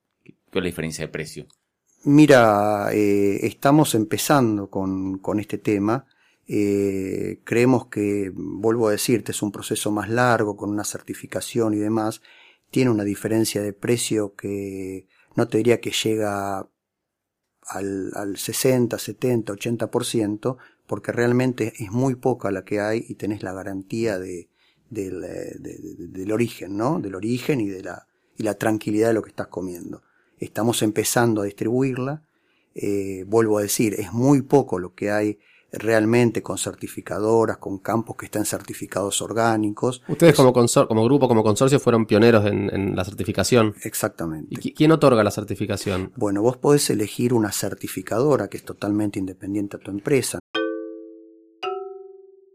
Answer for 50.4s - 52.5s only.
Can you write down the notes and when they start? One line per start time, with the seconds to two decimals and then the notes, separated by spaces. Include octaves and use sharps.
50.55 E4 A4 C5
51.63 F#4 G4 F#5